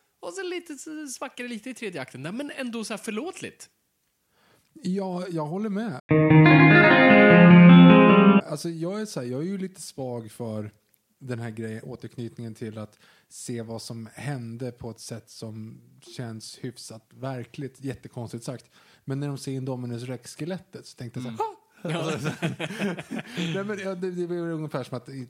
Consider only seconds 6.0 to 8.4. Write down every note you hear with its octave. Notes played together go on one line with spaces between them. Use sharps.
D#3
D#3
C#4 F4
F4
G#3 F4
D#4
C4 F4
G#3
F3
F3
C4
G#3
G3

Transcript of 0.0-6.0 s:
Och så lite så svackar det lite i tredje akten. Men ändå så här förlåtligt. Ja, jag håller med.